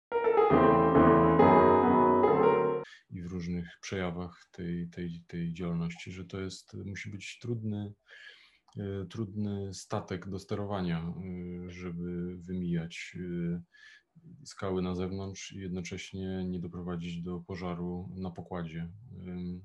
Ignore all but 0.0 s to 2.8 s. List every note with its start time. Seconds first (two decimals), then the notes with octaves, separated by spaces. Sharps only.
0.12 A#4
0.24 A4
0.37 G#4
0.50 E2 C#3 E3 A3 C4 G4
0.95 E2 C#3 E3 A3 C4
1.39 F#2 D#3 F#3 B3 G#4
1.83 F#2 D#3 F#3 B3
2.23 G#4
2.28 D3 F#3 A3 C4 A4
2.43 A#4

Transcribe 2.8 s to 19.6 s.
i w różnych przejawach tej, tej, tej działalności, że to jest, musi być trudny, trudny statek do sterowania, żeby wymijać skały na zewnątrz i jednocześnie nie doprowadzić do pożaru na pokładzie.